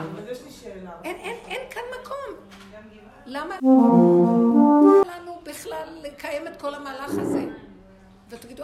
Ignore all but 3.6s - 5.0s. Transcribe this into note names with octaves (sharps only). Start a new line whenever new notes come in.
C4
A#3
F3
A#3
D4
G4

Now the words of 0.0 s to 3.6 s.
אבל יש לי שאלה. אין, אין, אין כאן מקום. למה